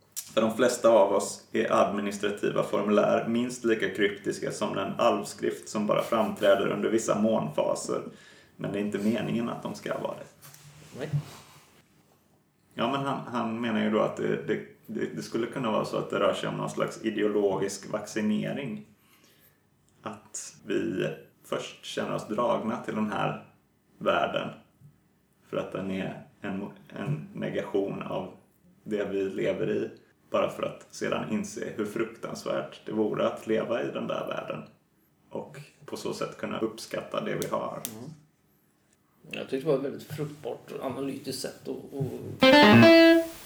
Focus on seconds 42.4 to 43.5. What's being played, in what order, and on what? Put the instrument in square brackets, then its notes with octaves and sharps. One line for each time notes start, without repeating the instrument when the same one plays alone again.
[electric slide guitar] C4
D4
G#3
A#2
E4